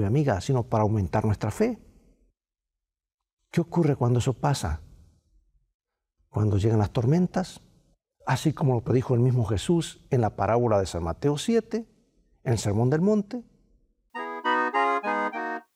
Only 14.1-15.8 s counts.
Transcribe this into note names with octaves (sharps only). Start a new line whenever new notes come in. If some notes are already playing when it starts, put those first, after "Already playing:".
B3 E4 G#4 A#5
B3 D#4 F#4 B5
C#4 F4 G#4 A#5
G#3 B3 D#4 G#4 G#5
A#3 D#4 F#4 G5